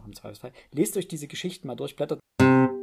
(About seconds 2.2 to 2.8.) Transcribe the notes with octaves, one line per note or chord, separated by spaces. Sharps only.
C3